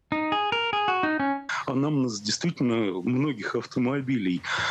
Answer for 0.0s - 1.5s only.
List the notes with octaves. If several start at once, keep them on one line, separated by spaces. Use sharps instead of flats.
D#4
G#4
A#4
G#4
F#4
D#4
C#4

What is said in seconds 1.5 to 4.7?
анамнез действительно многих автомобилей.